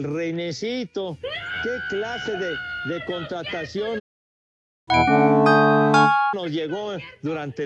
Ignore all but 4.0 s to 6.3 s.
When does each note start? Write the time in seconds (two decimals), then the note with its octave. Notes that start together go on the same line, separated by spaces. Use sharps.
4.90 E2 B2 E4 F#5 D7
5.08 D3 A3 C#4
5.46 G#5 D#6 G6
5.94 G#5 C#6 F6